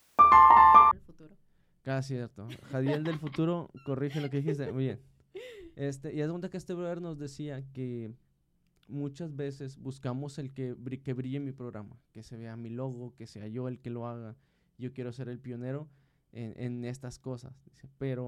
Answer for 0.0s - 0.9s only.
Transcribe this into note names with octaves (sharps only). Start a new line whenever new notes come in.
D6
A5 C6
A#5
A5 C6
D6